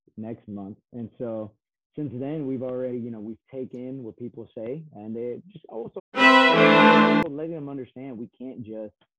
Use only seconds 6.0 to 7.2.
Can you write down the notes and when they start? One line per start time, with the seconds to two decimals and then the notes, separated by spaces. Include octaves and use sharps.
6.15 C4 B4 E5
6.51 E3 A3 D4 C5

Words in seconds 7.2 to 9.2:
letting them understand we can't just